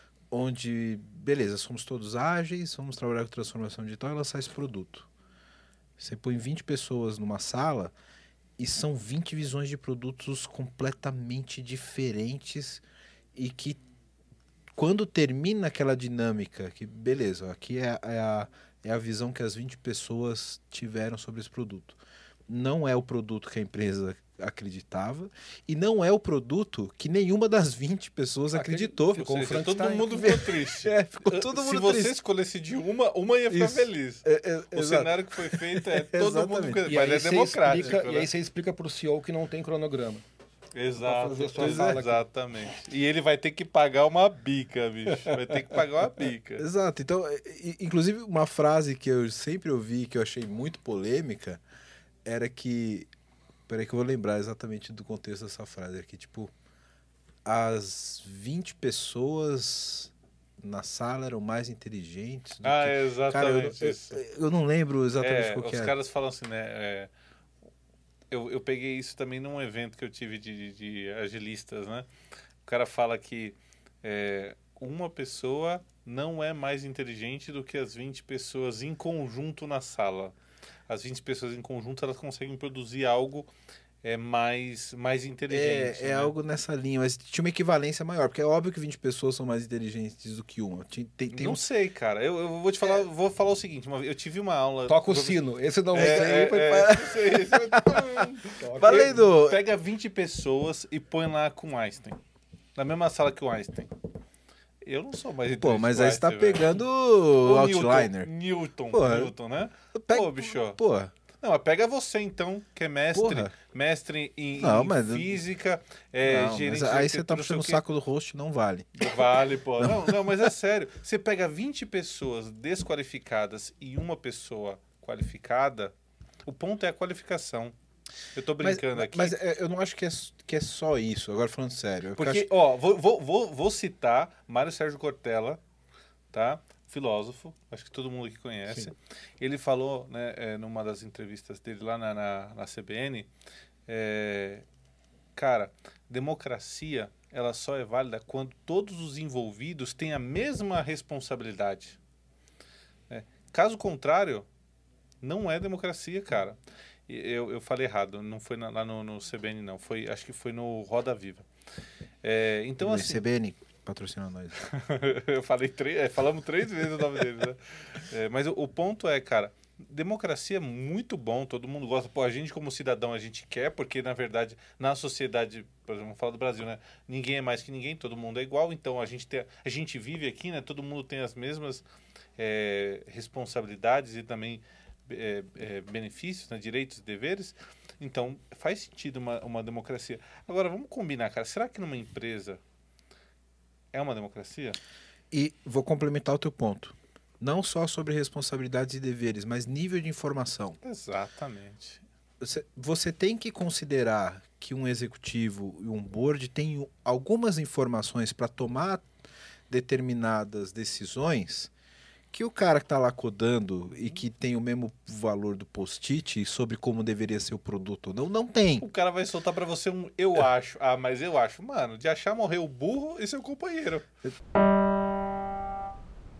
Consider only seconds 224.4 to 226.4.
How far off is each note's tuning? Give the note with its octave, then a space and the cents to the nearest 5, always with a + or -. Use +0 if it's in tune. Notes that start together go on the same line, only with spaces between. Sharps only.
G3 +0 D#5 +25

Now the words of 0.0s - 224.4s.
onde, beleza, somos todos ágeis, vamos trabalhar com transformação digital e lançar esse produto. Você põe 20 pessoas numa sala e são 20 visões de produtos completamente diferentes e que quando termina aquela dinâmica, que beleza, aqui é, é, a, é a visão que as 20 pessoas tiveram sobre esse produto. Não é o produto que a empresa acreditava e não é o produto que nenhuma das 20 pessoas acreditou. ficou um Ou seja, todo mundo ficou triste. É, ficou todo Se mundo você triste. escolhesse de uma, uma ia ficar Isso. feliz. É, é, O exato. cenário que foi feito é todo mundo Exatamente. fica- E Mas é democrático. explica, e né? aí você explica para o CEO que não tem cronograma. Exato, fazer sua ex- fala aqui. exatamente. E ele vai ter que pagar uma bica, bicho. Vai ter que pagar uma bica. Exato. Então, i- inclusive, uma frase que eu sempre ouvi que eu achei muito polêmica era que Peraí que eu vou lembrar exatamente do contexto dessa frase aqui. Tipo, as 20 pessoas na sala eram mais inteligentes. do Ah, que- é Cara, eu, exatamente eu- eu não lembro exatamente É, qual que os era. caras falam assim, né? é, eu, eu peguei isso também num evento que eu tive de, de agilistas, né? O cara fala que é, uma pessoa não é mais inteligente do que as 20 pessoas em conjunto na sala. As 20 pessoas em conjunto, elas conseguem produzir algo é, mais, mais inteligente. É, é né? algo nessa linha, mas tinha uma equivalência maior, porque é óbvio que 20 pessoas são mais inteligentes do que uma. Tem, tem, tem não um- sei, cara. Eu, eu vou te falar, vou falar o seguinte. uma- eu tive uma aula... Toca o sino. Esse não É, é, foi é, sei, esse eu-. Pega 20 pessoas e põe lá com Einstein. Na mesma sala que o Einstein. Eu não sou mais Pô, mas aí você tá velho. pegando o O outliner. Newton, Newton, Porra. Newton, né? Pega- Pô, bicho. Porra, Não, mas pega você então, que é mestre, Porra. mestre em, Não, em mas- física, é, não, gerente mas aí você tá puxando o saco do host, não vale. Vale, pô. Não, não, mas é sério. Você pega 20 pessoas desqualificadas e uma pessoa qualificada, o ponto é a qualificação. Eu tô Mas, brincando aqui. mas é, eu não acho que é, que é só isso, agora falando sério. Porque, acho- ó, vou, vou, vou, vou citar Mário Sérgio Cortella, tá? Filósofo, acho que todo mundo aqui conhece. Sim. Ele falou, né, é, numa das entrevistas dele lá na, na, na CBN, é, cara, democracia, ela só é válida quando todos os envolvidos têm a mesma responsabilidade. né? Caso contrário, não é democracia, cara. Eu, eu falei errado, não foi na- lá no, no CBN, não. Foi, acho que foi no Roda Viva. É, então, assim, CBN, patrocina nós. eu falei três, é, falamos três vezes o nome dele, né? É, mas o, o ponto é, cara, democracia é muito bom, todo mundo gosta. Pô, a gente como cidadão a gente quer, porque na verdade na sociedade, por exemplo, vamos falar do Brasil, né? Ninguém é mais que ninguém, todo mundo é igual. Então a gente tem, a gente vive aqui, né? Todo mundo tem as mesmas é, responsabilidades e também é, é, benefícios, né? direitos e deveres. Então faz sentido uma, uma democracia. Agora vamos combinar, cara. Será que numa empresa é uma democracia? E vou complementar o teu ponto. Não só sobre responsabilidades e deveres, mas nível de informação. Exatamente. Você, você tem que considerar que um executivo e um board têm algumas informações para tomar determinadas decisões que o cara que está lá codando e que tem o mesmo valor do post-it sobre como deveria ser o produto ou não, não tem. O cara vai soltar pra você um eu acho. Ah, mas eu acho. Mano, de achar morrer o burro e seu companheiro.